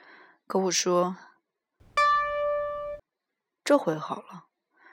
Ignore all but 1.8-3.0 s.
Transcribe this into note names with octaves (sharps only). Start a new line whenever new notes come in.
D5